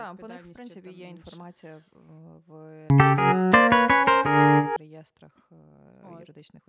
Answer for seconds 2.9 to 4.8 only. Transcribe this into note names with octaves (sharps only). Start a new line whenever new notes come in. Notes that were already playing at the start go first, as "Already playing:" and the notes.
Already playing: C#3
G4 A4
F#3 G#4 A#4
A#3 C5 D5
B4 C#5
C#4 B4 C#5
A#4 C5
D3 G#4 A#4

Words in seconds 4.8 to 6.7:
реєстрах е, От. юридичних